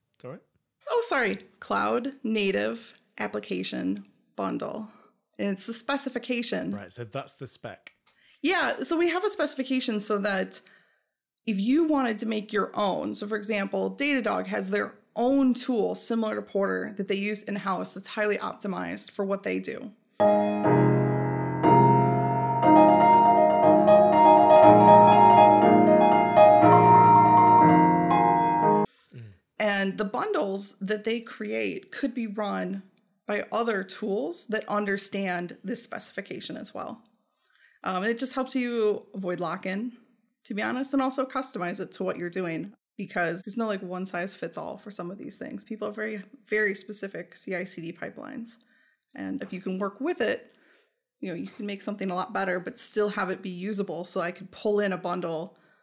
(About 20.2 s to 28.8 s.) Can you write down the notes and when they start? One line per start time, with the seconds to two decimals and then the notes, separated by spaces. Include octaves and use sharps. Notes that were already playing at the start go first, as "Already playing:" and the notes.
Already playing: G#2 G#3 D#5 F5 G#5
20.64 F1 F2 C3 G#3 D#4
21.63 C2 C3 F3 G#3 F5 A#5
22.63 G#2 F3 C4 D#4 F5 A#5
22.76 D#5 G#5
22.88 F5
23.00 F5 A#5
23.13 F5
23.25 F5
23.37 D#5
23.50 F5
23.62 G#1 G#2 F3 D#5 G#5
23.87 D#5 G#5
24.12 F5 A#5
24.25 D#5 G#5
24.37 F5 A#5
24.50 D#5 G#5
24.56 F5
24.62 A#1 G#2 G#3 D#5 G#5
24.80 A#5
24.87 D#5 G#5
25.07 G#5
25.12 F5 A#5
25.30 F5
25.37 D#5 G#5
25.62 A#1 A#2 G#3 D#4 F5
25.87 D#5
26.00 G#5
26.12 F5
26.37 D#5 G#5
26.61 A#1 G#2 G#3 D#4 A#5
26.72 C6
26.83 A#5
26.94 C6
27.04 A#5
27.15 C6
27.26 A#5
27.37 C6
27.47 A#5
27.58 F2 D#3 C4 D#4 C6
27.68 F5 A#5
28.10 G#5 C6
28.62 D#3 G#3 D#4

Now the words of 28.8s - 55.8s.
Mm. And the bundles that they create could be run by other tools that understand this specification as well. Um, and it just helps you avoid lock in, to be honest, and also customize it to what you're doing because there's no like one size fits all for some of these things. People have very, very specific CI CD pipelines. And if you can work with it, you know, you can make something a lot better, but still have it be usable. So I could pull in a bundle